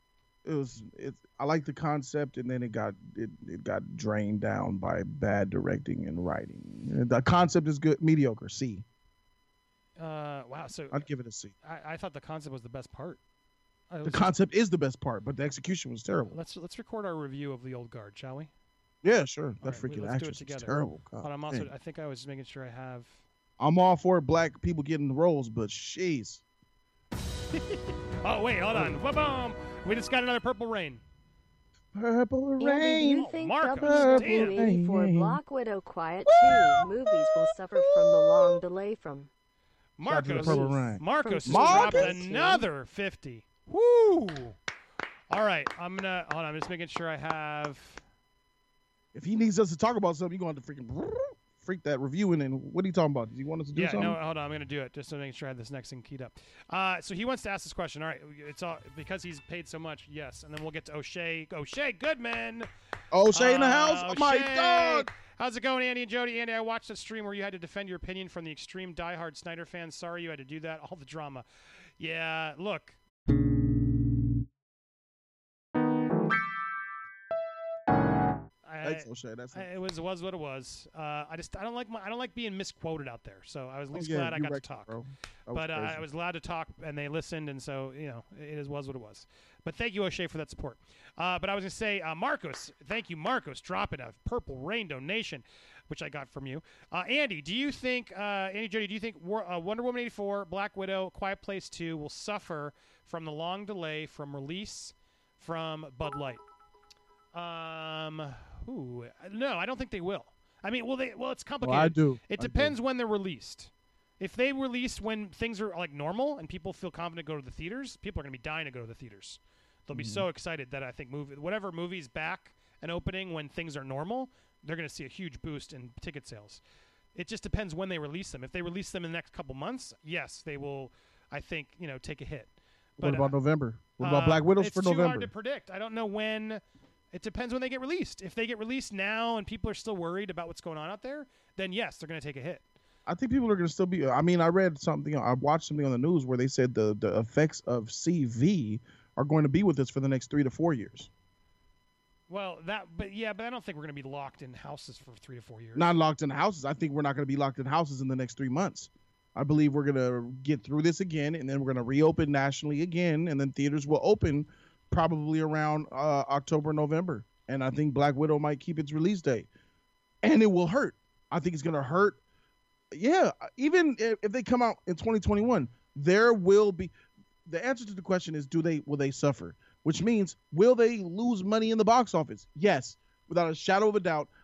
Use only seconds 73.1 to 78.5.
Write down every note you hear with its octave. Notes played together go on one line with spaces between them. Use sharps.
A#1 A#2 C#3 D4
D#3 B3 D#4
D#3 E3 F#3 A3 A4
D6 E6 G6 A6 B6 C#7
E5
C2 A2 D#3 C#4 F#5 G#5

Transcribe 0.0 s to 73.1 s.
It was. It. I like the concept, and then it got it. It got drained down by bad directing and writing. The concept is good. Mediocre. C. Uh, wow. So I'd give it a C. I, I thought the concept was the best part. Uh, The concept is the best part, but the execution was terrible. let's let's record our review of the old guard, shall we? Yeah, sure. That right, freaking actress together. terrible. God But I'm also dang. I think I was making sure I have. I'm all for black people getting roles, but jeez. Oh wait, hold on. Boom! We just got another purple rain. Purple Andy, do rain. you think oh, Marcos, W for. Black Widow Quiet 2 movies will suffer from the long delay from Shout out to the Marcos. Purple Rain. Marcos has Marcos? dropped another fifty. Woo! All right, I'm gonna hold on. I'm just making sure I have. If he needs us to talk about something, you're going to freaking freak that review in. And what are you talking about? Does he want us to do Yeah, something? no, hold on. I'm gonna do it just to make sure I have this next thing keyed up. Uh, so he wants to ask this question. All right, it's all because he's paid so much. Yes, and then we'll get to O'Shea. O'Shea Goodman. Oh, Shay in the house. Uh, Oh my God. How's it going, Andy and Jody? Andy, I watched a stream where you had to defend your opinion from the extreme diehard Snyder fans. Sorry you had to do that. All the drama. Yeah, look,